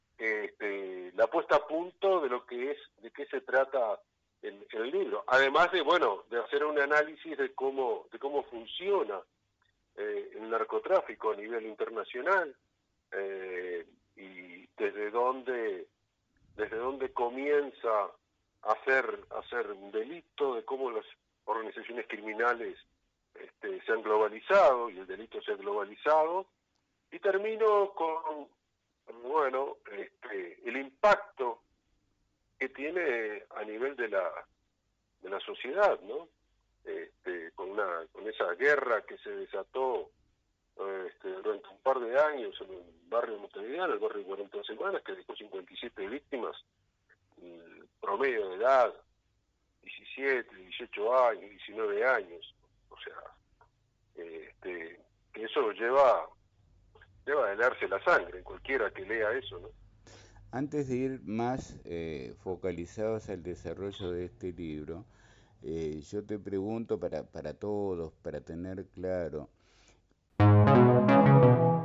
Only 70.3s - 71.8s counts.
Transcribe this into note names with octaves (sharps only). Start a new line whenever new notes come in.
G#2 G#3
C#3 G#3
B2
G#3
C#3 E3
C#3
E3
B2
E3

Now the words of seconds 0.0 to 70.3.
este, la puesta a punto de lo que es, de qué se trata el, libro. Además de, bueno, de hacer un análisis de cómo, de cómo funciona eh, el narcotráfico a nivel internacional eh, y desde dónde, desde dónde comienza a hacer, a un delito, de cómo las organizaciones criminales este, se han globalizado y el delito se ha globalizado. Y termino con, bueno, este, el impacto que tiene a nivel de la, de la sociedad, ¿no? Este, con, una, con esa guerra que se desató este, durante un par de años en el barrio Montevideo, el barrio de 40 semanas, que dejó 57 víctimas, el promedio de edad, 17, 18 años, 19 años. O sea, este, que eso lleva, lleva a helarse la sangre cualquiera que lea eso, ¿no? Antes de ir más eh, focalizados al desarrollo de este libro, eh, yo te pregunto para, para todos, para tener claro,